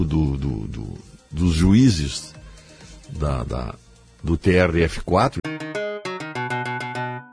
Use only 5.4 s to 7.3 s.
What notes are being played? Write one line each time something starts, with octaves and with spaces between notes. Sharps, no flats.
D#3
D#3
G#3
F#3
D#3
B2
B2
B2
B2
B2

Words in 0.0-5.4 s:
do- do- do- dos juízes da, da- do TRF4